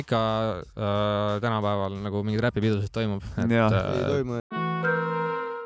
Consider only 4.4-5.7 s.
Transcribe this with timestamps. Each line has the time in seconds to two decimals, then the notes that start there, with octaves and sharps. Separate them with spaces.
4.52 E3 A3 F#4
4.83 C4 A#4 B4 F6 G6